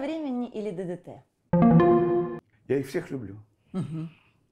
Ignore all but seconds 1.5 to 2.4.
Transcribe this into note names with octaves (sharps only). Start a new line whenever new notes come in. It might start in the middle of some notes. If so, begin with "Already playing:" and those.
F3
A#3
E3
F4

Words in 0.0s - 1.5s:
времени или ДДТ?